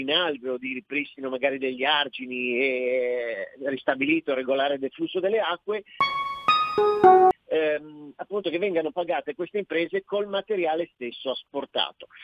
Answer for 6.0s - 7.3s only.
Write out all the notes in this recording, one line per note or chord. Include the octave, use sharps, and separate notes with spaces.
C#6
D#6
G#4
F#4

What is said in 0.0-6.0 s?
in albero di ripristino magari degli argini e ristabilito regolare del flusso delle acque,